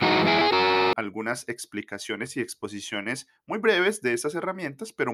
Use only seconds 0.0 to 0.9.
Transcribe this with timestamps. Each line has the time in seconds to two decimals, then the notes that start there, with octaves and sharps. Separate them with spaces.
0.02 F#2 E3 G#3 D#4 F#4
0.27 E4 G#4
0.41 G#4
0.52 F#4 A#4